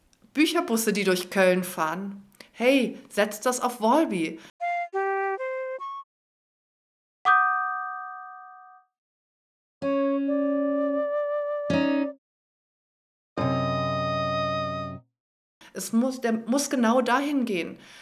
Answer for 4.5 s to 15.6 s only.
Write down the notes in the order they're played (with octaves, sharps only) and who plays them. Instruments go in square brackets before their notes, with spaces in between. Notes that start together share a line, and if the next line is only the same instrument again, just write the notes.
[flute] F5
G4
C5
C#6
[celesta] F#5 D6 D#6 G6
[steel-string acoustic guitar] C#4 [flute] C#5
[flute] D5
[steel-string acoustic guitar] C#4 D#4
[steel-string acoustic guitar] F#2 C3 [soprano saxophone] D#5